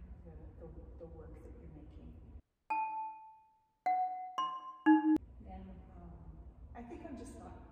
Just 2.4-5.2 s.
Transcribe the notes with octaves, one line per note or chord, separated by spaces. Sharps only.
A5
F#5
C6
D#4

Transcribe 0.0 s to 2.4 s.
the, the, the work that you're making?